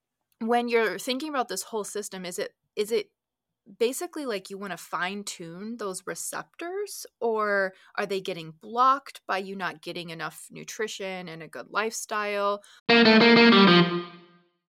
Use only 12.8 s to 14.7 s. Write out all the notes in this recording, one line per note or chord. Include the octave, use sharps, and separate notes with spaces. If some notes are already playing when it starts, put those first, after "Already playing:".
A#3
A3
A#3
A#3
G3
F3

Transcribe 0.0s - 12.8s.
when you're thinking about this whole system is it is it basically like you want to fine tune those receptors or are they getting blocked by you not getting enough nutrition and a good lifestyle